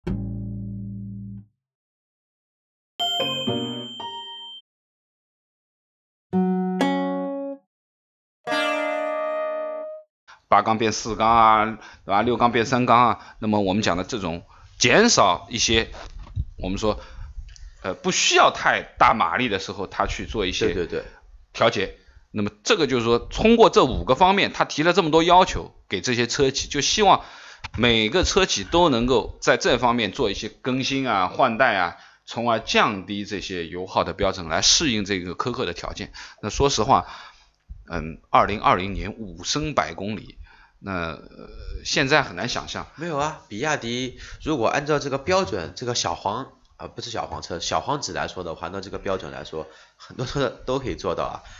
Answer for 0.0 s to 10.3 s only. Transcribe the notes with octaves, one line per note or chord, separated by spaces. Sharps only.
A1 G3
F5 G7
F#1 C5 D#7
B2 A#3 D4
A#5
F#3
C#4
A#3 D4 D#5